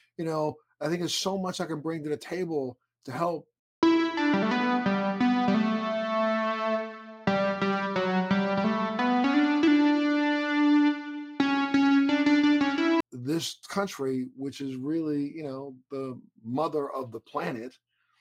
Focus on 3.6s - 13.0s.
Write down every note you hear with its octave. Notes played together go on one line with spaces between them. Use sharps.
E4
D4
G3
A3
B3
G3
B3
G3
A3
G3
G3
F#3
G3
G3
A3
B3
C#4
D4
E4
D4
C#4
C#4
D4
D4
D4
C#4
E4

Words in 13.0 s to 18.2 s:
this country which is really you know the mother of the planet